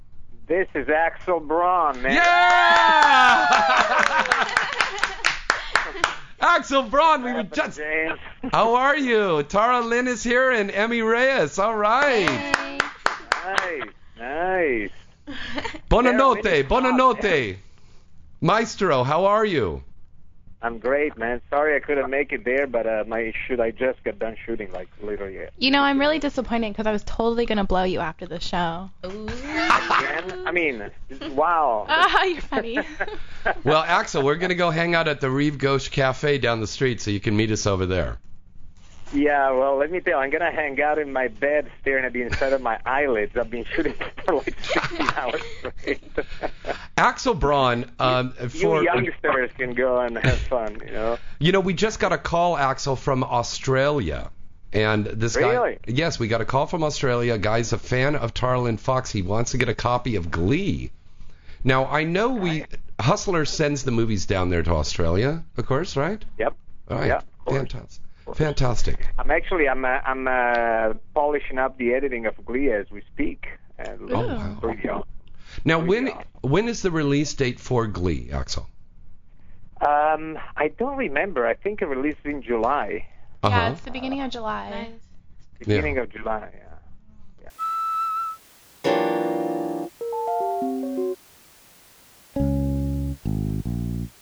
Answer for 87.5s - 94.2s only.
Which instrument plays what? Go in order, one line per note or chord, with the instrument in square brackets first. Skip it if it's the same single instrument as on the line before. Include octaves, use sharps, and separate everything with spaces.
[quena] E6
[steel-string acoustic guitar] E3 F#3 A#3 D4 F4 G4
[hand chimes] A#4
A5
F5
G4
C4
C#5
F#4
[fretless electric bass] C#2 C#4
G#1
A#1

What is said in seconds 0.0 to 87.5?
This is Axel Braun, man. Yeah! Axel Braun, we were just James. How are you? Tara Lynn is here and Emmy Reyes. All right. Nice, nice. Buonanotte, buonanotte. Maestro, how are you? I'm great, man. Sorry I couldn't make it there, but uh, my shoot I just got done shooting like literally. You know, I'm really disappointed because I was totally going to blow you after the show. Ooh. Again? I mean, wow. Ah, you're funny. Well, Axel, we're going to go hang out at the Reeve Ghost Cafe down the street so you can meet us over there. Yeah, well, let me tell you, I'm gonna hang out in my bed staring at the inside of my eyelids. I've been shooting for like 16 hours straight. Axel Braun, um, for you youngsters can go and have fun, you know. you know, we just got a call, Axel, from Australia. And this Really? guy, yes, we got a call from Australia. A guy's a fan of Tara Lynn Fox. He wants to get a copy of Glee. Now, I know we Hustler sends the movies down there to Australia, of course, right? Yep. All right, Yeah, fantastic, fantastic. I'm actually I'm uh, I'm uh, polishing up the editing of Glee as we speak. And Oh, wow. for. Now, Really when awesome. when is the release date for Glee, Axel? Um, I don't remember. I think it released in July, Uh Yeah, huh. it's the beginning of July. Nice. beginning of July. Yeah. Yeah.